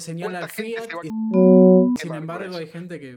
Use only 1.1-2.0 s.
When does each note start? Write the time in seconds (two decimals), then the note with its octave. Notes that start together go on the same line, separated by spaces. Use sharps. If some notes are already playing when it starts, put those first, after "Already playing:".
Already playing: A3
1.34 F#3 B3